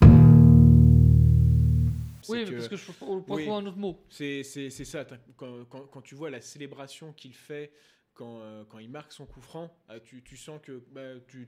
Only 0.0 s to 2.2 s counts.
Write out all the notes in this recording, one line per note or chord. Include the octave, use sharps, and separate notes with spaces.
D#2 A#2